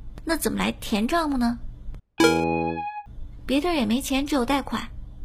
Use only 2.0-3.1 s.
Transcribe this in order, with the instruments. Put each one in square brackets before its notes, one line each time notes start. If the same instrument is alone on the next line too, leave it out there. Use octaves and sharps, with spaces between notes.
[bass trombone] E2 [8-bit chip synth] E4 A#4 [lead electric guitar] G#5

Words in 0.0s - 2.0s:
那怎么来填账目呢？